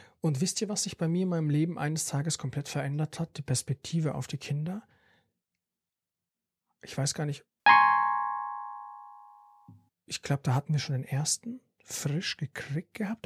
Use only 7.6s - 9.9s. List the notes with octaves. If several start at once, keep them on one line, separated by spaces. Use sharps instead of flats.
G#5 A#5 C6 C#6